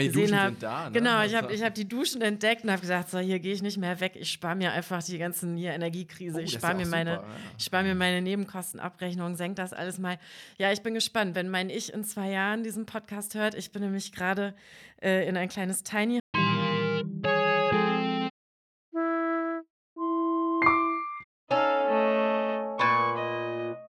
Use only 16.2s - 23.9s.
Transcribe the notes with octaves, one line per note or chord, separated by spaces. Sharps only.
D#3 E3 G3 A#4 C6
G#4 C#5
F3 G#3 C4 A4
E4
E4 C6
D6 C7
C#4 D#4 A4 F5
A3 D#5
A#2 B4 C#6
D#5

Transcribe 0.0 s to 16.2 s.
meine, die gesehen habe. ne? Genau, ich Also- habe ich hab die Duschen entdeckt und habe gesagt, so hier gehe ich nicht mehr weg. Ich spare mir einfach die ganzen hier Energiekrise. Oh, ich spare mir meine, super, ja. ich spare mir meine Nebenkostenabrechnung, senk das alles mal. Ja, ich bin gespannt, wenn mein Ich in zwei Jahren diesen Podcast hört. Ich bin nämlich gerade äh, in ein kleines Tiny